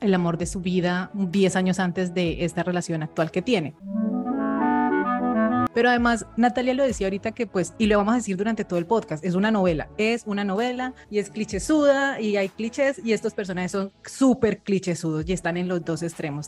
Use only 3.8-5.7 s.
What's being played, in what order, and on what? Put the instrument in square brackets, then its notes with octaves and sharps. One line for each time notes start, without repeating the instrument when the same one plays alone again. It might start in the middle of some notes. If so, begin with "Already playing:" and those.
Already playing: [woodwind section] G3
A3
A2
B3
B3
E2 A3 C#4
E4
D3 B3 D4
G3 D4 F#4
B3
E2 B3
A3
A2 B3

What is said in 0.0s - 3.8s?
el amor de su vida 10 años antes de esta relación actual que tiene.